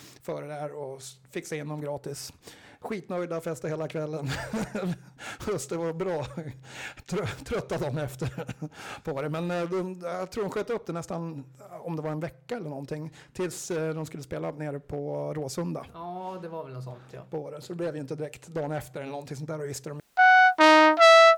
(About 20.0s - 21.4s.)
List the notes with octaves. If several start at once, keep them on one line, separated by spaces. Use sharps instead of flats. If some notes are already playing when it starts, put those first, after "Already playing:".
F#5
D#4
E5